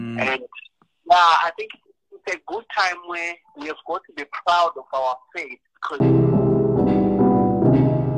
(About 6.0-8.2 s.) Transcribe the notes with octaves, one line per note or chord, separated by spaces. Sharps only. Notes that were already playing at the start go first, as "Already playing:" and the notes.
Already playing: C2 C3 E3 G#3
C2 C3 E3 G#3
C2 A#2 G3 B3 D#4
C2 A#2 G3 B3 D#4
C#2 C3 D#3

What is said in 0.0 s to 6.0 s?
Mm. And yeah, I think it's a good time where we have got to be proud of our faith because